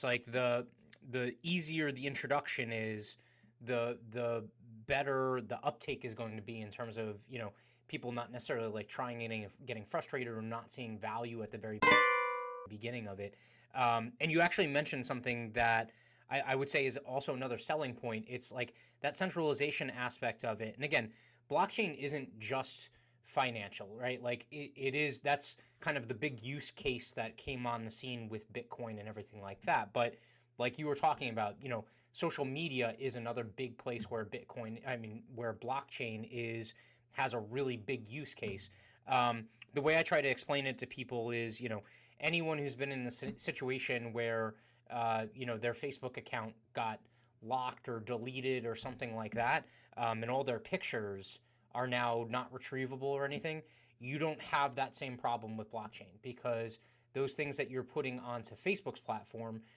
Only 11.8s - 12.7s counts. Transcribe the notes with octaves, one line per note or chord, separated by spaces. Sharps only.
B4 C5 D5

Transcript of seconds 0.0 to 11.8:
like the the easier the introduction is the the better the uptake is going to be in terms of you know people not necessarily like trying getting getting frustrated or not seeing value at the very